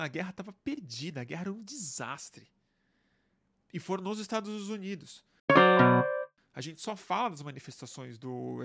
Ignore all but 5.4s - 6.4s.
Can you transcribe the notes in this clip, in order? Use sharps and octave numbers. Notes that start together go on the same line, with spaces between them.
C#5
F#3 C5 D5
B2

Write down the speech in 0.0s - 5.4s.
a guerra estava perdida, a guerra era um desastre. E foram nos Estados Unidos.